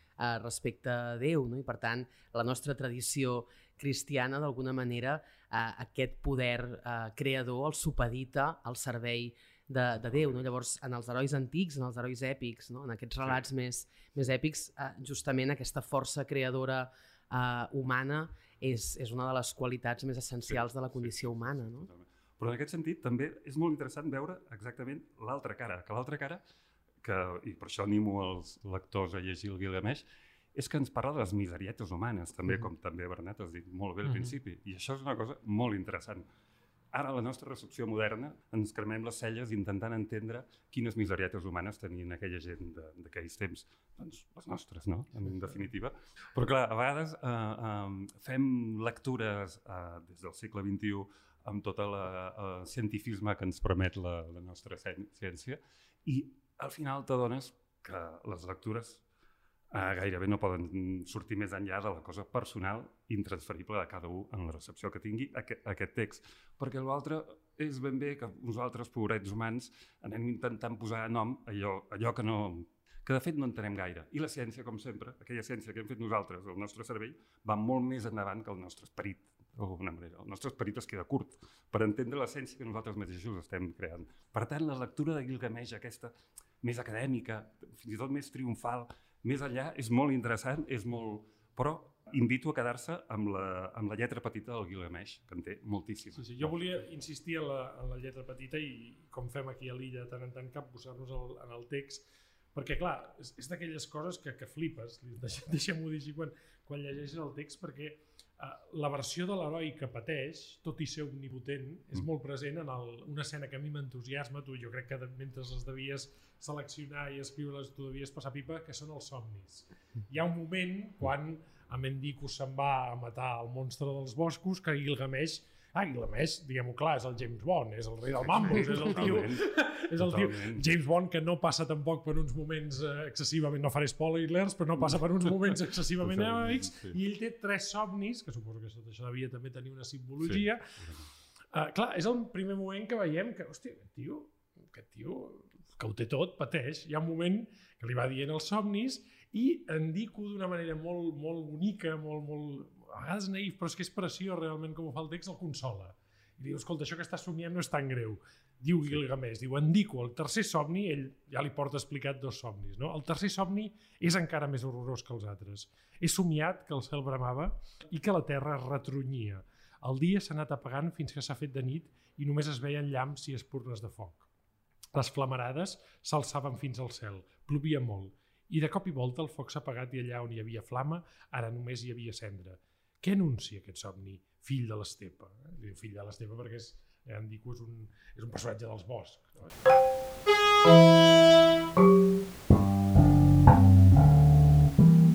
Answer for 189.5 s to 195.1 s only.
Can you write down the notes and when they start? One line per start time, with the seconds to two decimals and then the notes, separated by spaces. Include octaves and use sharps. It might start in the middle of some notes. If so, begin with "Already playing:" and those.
189.66 C5 G5
190.27 G#4
190.65 E3 E4
191.77 F#3 G4
192.50 G2 G3
192.95 F#1 F3 D4
193.50 F#2 C4
193.92 D1 D3 C#4
194.78 E3 G3 A#3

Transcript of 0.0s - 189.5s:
eh, respecte a Déu, no? i per tant la nostra tradició cristiana d'alguna manera eh, aquest poder eh, creador el supedita al servei de, de Déu. No? Llavors, en els herois antics, en els herois èpics, no? en aquests relats sí. més, més èpics, eh, justament aquesta força creadora eh, humana és, és una de les qualitats més essencials Sí, de la condició sí, humana. No? totalment. Però en aquest sentit també és molt interessant veure exactament l'altra cara, que l'altra cara, que, i per això animo els lectors a llegir el Gilgamesh, és que ens parla de les miserietes humanes, també, mm -hmm. com també Bernat has dit molt bé al Mhm. principi. I això és una cosa molt interessant. Ara, a la nostra recepció moderna, ens cremem les celles intentant entendre quines miserietes humanes tenien aquella gent d'aquells temps. Doncs les nostres, no?, en definitiva. Però, clar, a vegades eh, eh, fem lectures eh, des del segle XXI amb tot el eh, cientifisme que ens permet la, la nostra ciència i al final t'adones que les lectures eh, gairebé no poden sortir més enllà de la cosa personal intransferible de cada un en la recepció que tingui aquest, aquest text. Perquè l'altre és ben bé que nosaltres, pobrets humans, anem intentant posar nom allò, allò que no que de fet no entenem gaire. I la ciència, com sempre, aquella ciència que hem fet nosaltres, el nostre cervell, va molt més endavant que el nostre esperit, d'alguna manera. El nostre esperit es queda curt per entendre la ciència que nosaltres mateixos estem creant. Per tant, la lectura de Gilgamesh, aquesta més acadèmica, fins i tot més triomfal, més enllà, és molt interessant, és molt... Però invito a quedar-se amb, la, amb la lletra petita del Gilgamesh, que en té moltíssima. Sí, sí. Jo volia insistir en la, en la lletra petita i com fem aquí a l'illa tant en tant capbussar-nos el- en el text perquè clar, és, és d'aquelles coses que, que flipes, Deixem- deixem-ho dir així quan, quan llegeixes el text perquè la versió de l'heroi que pateix, tot i ser omnipotent, és Mm. molt present en el, una escena que a mi m'entusiasma, tu jo crec que de, mentre les devies seleccionar i escriure-les tu devies passar pipa, que són els somnis. Hi ha un moment quan a Mendico se'n va a matar el monstre dels boscos que Gilgamesh Ah, Gilgamesh, diguem-ho clar, és el James Bond, és el rei del mambo, és el tio, és el tio. James Bond que no passa tampoc per uns moments eh, excessivament, no faré spoilers, però no passa per uns moments excessivament heroics, sí. i ell té tres somnis, que suposo que tot això devia també tenir una simbologia. Sí. Uh, clar, és el primer moment que veiem que, hòstia, aquest tio, aquest tio que ho té tot, pateix. Hi ha un moment que li va dient els somnis i en Dico d'una manera molt, molt bonica, molt, molt, a vegades naïf, però és que és preciós realment com ho fa el text, el consola. I diu, escolta, això que estàs somiant no és tan greu. Diu Gilgamesh, diu, en Dico, el tercer somni, ell ja li porta explicat dos somnis, no? El tercer somni és encara més horrorós que els altres. He somiat que el cel bramava i que la terra es retrunyia. El dia s'ha anat apagant fins que s'ha fet de nit i només es veien llamps i espurnes de foc. Les flamarades s'alçaven fins al cel, plovia molt, i de cop i volta el foc s'ha apagat i allà on hi havia flama, ara només hi havia cendra. Què anuncia aquest somni? Fill de l'estepa. Diu fill de l'estepa perquè és, eh, en Dico és un, és un personatge dels boscs, no?